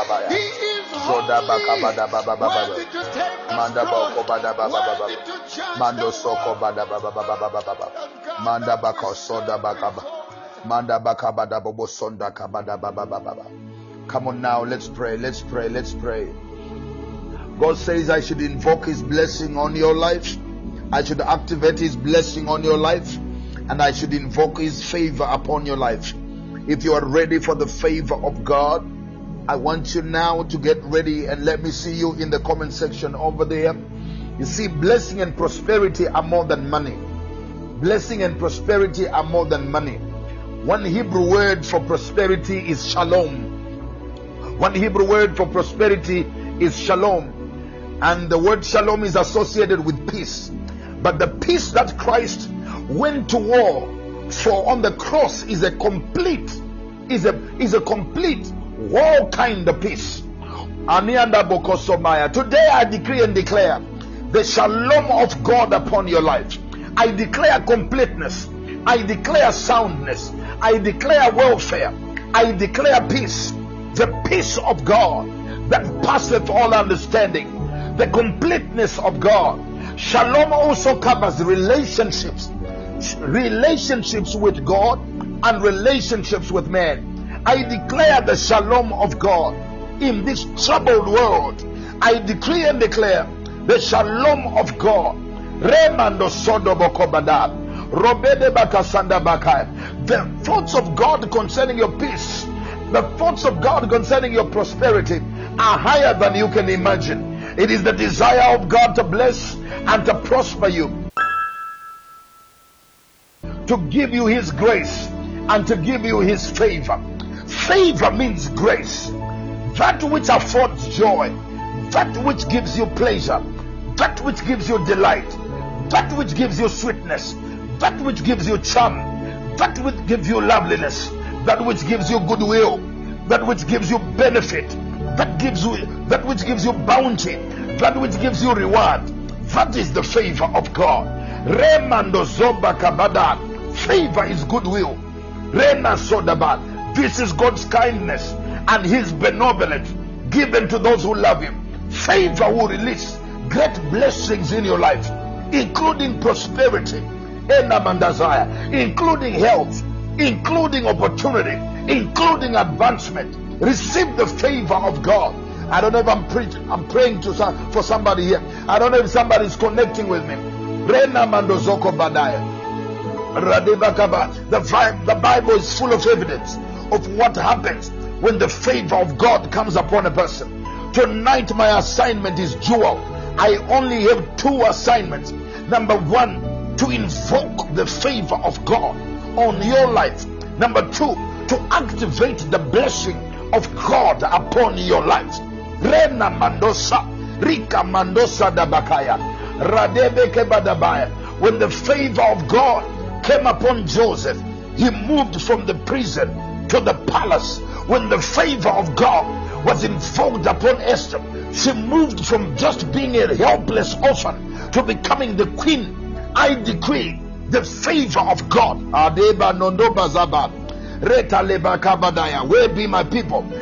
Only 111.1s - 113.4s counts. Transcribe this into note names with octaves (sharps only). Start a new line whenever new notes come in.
E6 G6 G#6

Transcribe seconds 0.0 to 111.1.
He Manda Mando Soko Manda Bakaba Manda Sonda Come on now, let's pray, let's pray, let's pray. God says I should invoke his blessing on your life. I should activate his blessing on your life and I should invoke his favor upon your life. If you are ready for the favor of God, I want you now to get ready and let me see you in the comment section over there. You see, blessing and prosperity are more than money. Blessing and prosperity are more than money. One Hebrew word for prosperity is shalom. One Hebrew word for prosperity is shalom. And the word shalom is associated with peace. But the peace that Christ went to war for on the cross is a complete, is a is a complete war kind of peace. Today I decree and declare the shalom of God upon your life. I declare completeness. I declare soundness. I declare welfare. I declare peace. The peace of God that passeth all understanding. The completeness of God. Shalom also covers relationships. Relationships with God and relationships with man. I declare the shalom of God in this troubled world. I decree and declare the shalom of God. The thoughts of God concerning your peace, the thoughts of God concerning your prosperity are higher than you can imagine. It is the desire of God to bless and to prosper you,